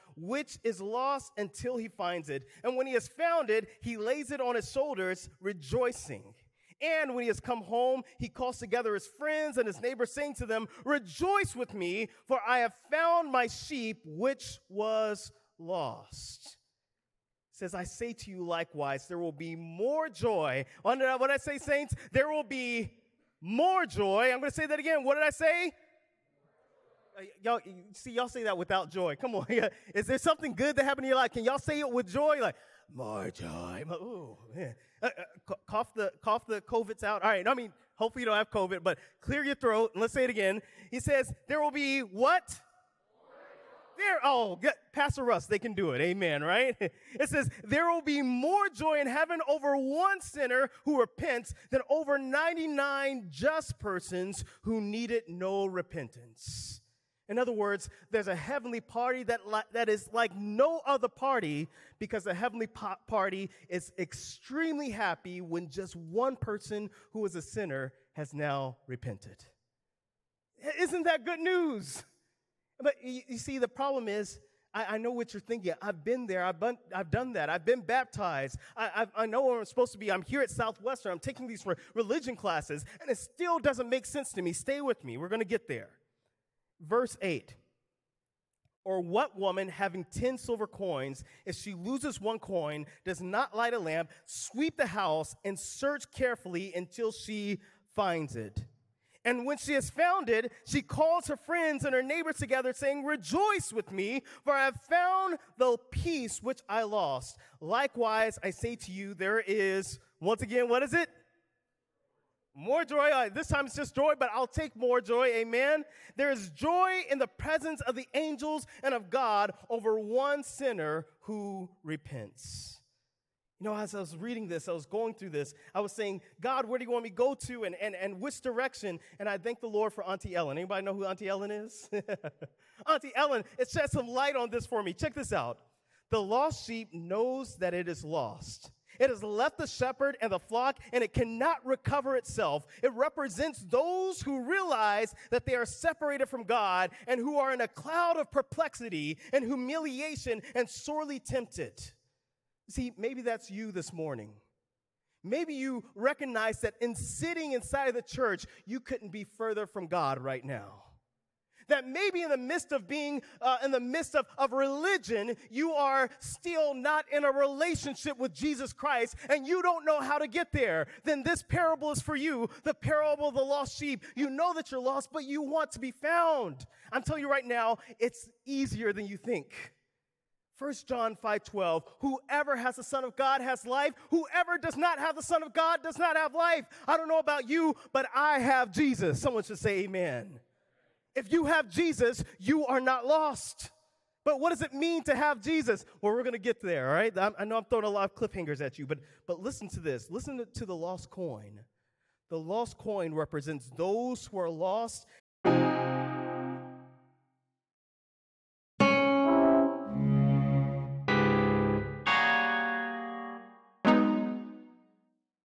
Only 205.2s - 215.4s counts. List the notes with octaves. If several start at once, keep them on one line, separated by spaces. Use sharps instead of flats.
C3 F3 C4 D#4 G#5
C#4
C3 E4
C#2 C#3
C#2 G#2 G4 G#4 B4 B6
G3 A#3 F#4 G#4 C#5
F#3 G#3 B3 D#4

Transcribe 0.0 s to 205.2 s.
which is lost until he finds it? And when he has found it, he lays it on his shoulders, rejoicing. And when he has come home, he calls together his friends and his neighbors, saying to them, Rejoice with me, for I have found my sheep which was lost. says, I say to you likewise, there will be more joy. What did I say, saints? There will be more joy. I'm going to say that again. What did I say? Uh, y'all see y'all say that without joy come on is there something good that happened in your life can y'all say it with joy like more joy. Ooh, yeah. Uh, uh, cough the cough the COVID's out. All right. I mean, hopefully you don't have COVID, but clear your throat. And let's say it again. He says there will be what? There. Oh, get, Pastor Russ, they can do it. Amen. Right? It says there will be more joy in heaven over one sinner who repents than over 99 just persons who needed no repentance. In other words, there's a heavenly party that, li- that is like no other party because the heavenly po- party is extremely happy when just one person who is a sinner has now repented. Isn't that good news? But you, you see, the problem is, I, I, know what you're thinking. I've been there. I've, been, I've done that. I've been baptized. I, I, I know where I'm supposed to be. I'm here at Southwestern. I'm taking these religion classes, and it still doesn't make sense to me. Stay with me. We're going to get there. Verse 8 Or what woman having 10 silver coins, if she loses one coin, does not light a lamp, sweep the house, and search carefully until she finds it? And when she has found it, she calls her friends and her neighbors together, saying, Rejoice with me, for I have found the piece which I lost. Likewise, I say to you, there is, once again, what is it? More joy. Uh, this time it's just joy, but I'll take more joy. Amen. There is joy in the presence of the angels and of God over one sinner who repents. You know, as I was reading this, I was going through this, I was saying, God, where do you want me to go to and, and, and which direction? And I thank the Lord for Auntie Ellen. Anybody know who Auntie Ellen is? Auntie Ellen, it shed some light on this for me. Check this out. The lost sheep knows that it is lost it has left the shepherd and the flock and it cannot recover itself. It represents those who realize that they are separated from God and who are in a cloud of perplexity and humiliation and sorely tempted. See, maybe that's you this morning. Maybe you recognize that in sitting inside of the church, you couldn't be further from God right now. That maybe in the midst of being, uh, in the midst of, of religion, you are still not in a relationship with Jesus Christ and you don't know how to get there. Then this parable is for you. The parable of the lost sheep. You know that you're lost, but you want to be found. I'm telling you right now, it's easier than you think. 1 John 5:12 Whoever has the son of God has life whoever does not have the son of God does not have life I don't know about you but I have Jesus someone should say amen if you have Jesus, you are not lost. But what does it mean to have Jesus? Well, we're going to get there, all right? I know I'm throwing a lot of cliffhangers at you, but, but listen to this. Listen to the lost coin. The lost coin represents those who are lost